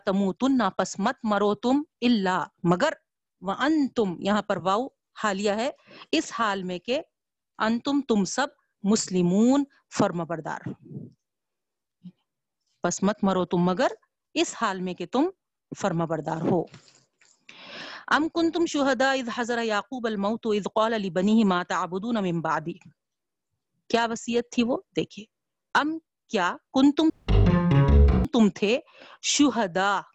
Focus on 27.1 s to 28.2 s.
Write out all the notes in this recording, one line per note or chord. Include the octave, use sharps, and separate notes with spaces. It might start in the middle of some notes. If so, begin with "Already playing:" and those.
G1
F3
C#3
C#2
B1